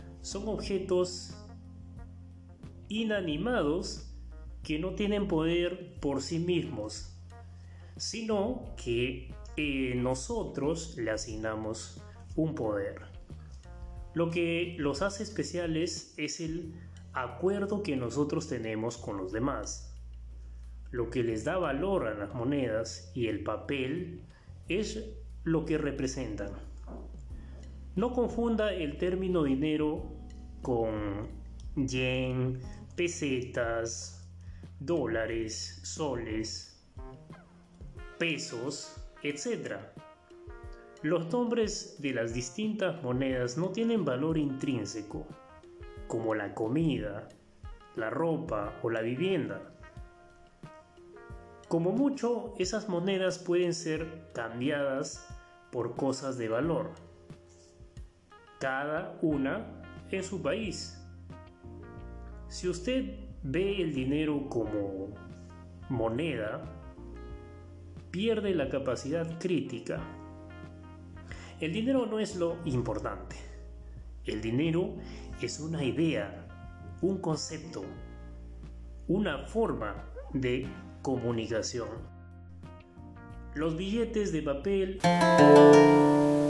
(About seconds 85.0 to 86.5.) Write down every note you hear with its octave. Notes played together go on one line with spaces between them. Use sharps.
F3
E4
D3
D4
A#4